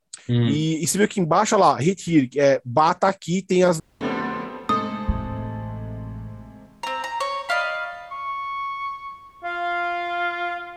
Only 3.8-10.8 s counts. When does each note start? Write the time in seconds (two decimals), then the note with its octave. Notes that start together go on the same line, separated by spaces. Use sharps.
4.01 F2 D3 G3 A3 B3 C4
4.69 C3 G#3 A3 A4 C5 D#6
5.08 A1
6.83 C4 A#5
7.04 A#5
7.20 C#5
7.49 D5 D#5 F5 B5
8.12 C#6
9.44 F4 F5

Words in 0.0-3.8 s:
Hum. E, e você viu que embaixo, olha lá, hit here, é, bata aqui, tem as